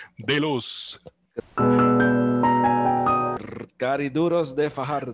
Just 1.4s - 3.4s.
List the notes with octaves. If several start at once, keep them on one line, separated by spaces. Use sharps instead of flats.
B2 G#3 B3 E6
E6
G6
A#5
G#5
G5
D#6